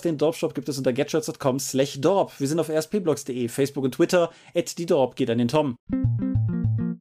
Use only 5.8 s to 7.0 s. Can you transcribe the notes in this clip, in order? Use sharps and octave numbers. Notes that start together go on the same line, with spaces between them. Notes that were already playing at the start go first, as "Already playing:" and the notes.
G3 C4
A#2
G3 C4
A2
F3 A#3
A2
F3 A#3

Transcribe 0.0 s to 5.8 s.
Den Dorp-Shop gibt es unter getshirts.com slash Dorp. Wir sind auf rspblogs.de, Facebook und Twitter. At die Dorp geht an den Tom.